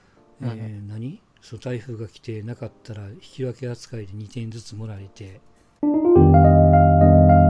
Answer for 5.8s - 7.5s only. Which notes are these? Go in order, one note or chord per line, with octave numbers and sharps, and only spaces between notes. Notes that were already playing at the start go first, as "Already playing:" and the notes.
D4
D#4
F4
F2 D#3 G3 B3 D4 G4
F5
D#5
F5
F2 D#3 G3 B3 D4 D#5
F5